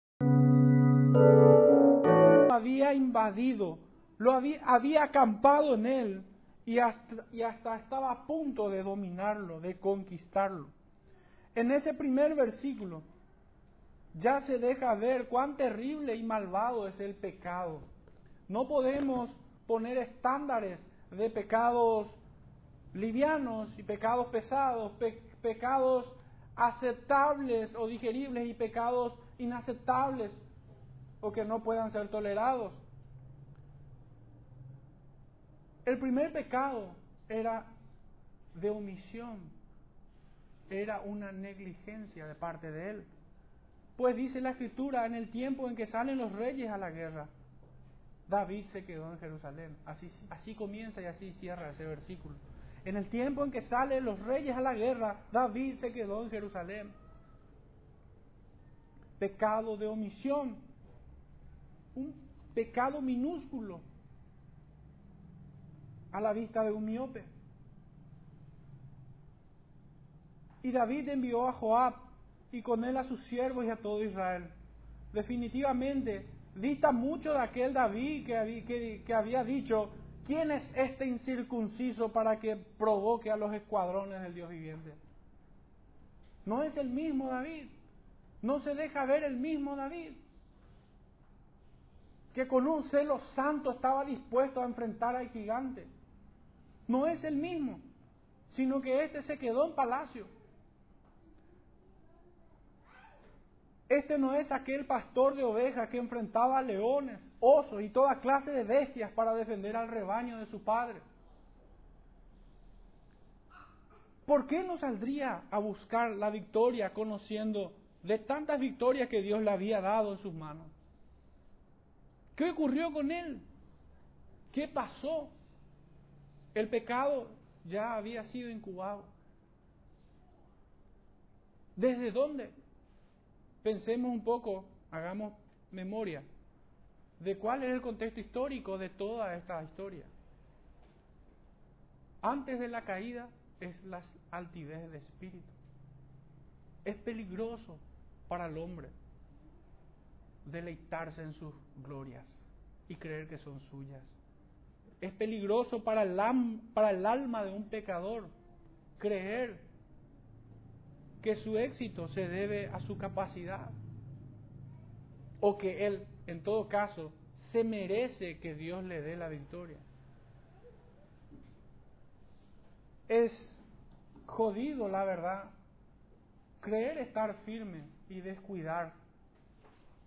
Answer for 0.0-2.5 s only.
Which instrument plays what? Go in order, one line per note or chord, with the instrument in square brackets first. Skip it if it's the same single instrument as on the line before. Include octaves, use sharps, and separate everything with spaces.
[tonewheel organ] C#3 B3
[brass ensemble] G#4 A4 D5 [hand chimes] B4
[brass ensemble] A#3 B3 C#4
[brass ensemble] A2 E3 [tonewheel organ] D4 F#4 [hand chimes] A4 C#5